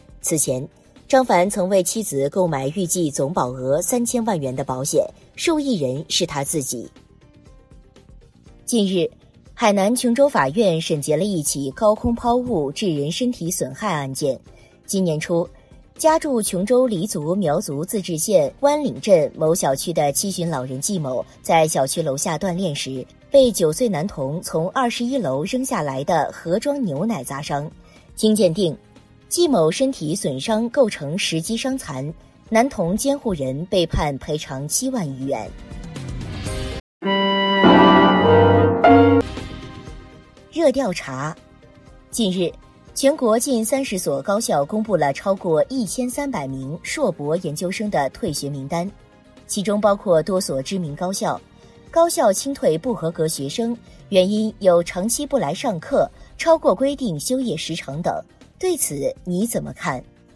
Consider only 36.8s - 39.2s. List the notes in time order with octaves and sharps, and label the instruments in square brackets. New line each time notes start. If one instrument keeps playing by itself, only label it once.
[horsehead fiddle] G3 B5
[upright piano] F#1 B1 F2 [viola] D4 G4 [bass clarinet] E4
[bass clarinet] G2 [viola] D#3 D#4
[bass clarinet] G2 [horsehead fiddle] C#4 [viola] A#4 [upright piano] F5